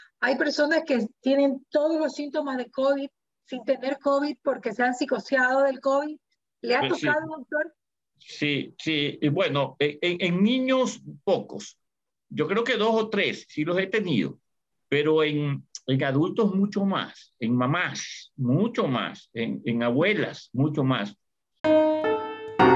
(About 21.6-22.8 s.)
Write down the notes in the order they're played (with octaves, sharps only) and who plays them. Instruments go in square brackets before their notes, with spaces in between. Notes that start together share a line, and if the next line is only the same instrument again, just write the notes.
[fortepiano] D#4
A4
C2 F2 F#4 G4 F#5 A#5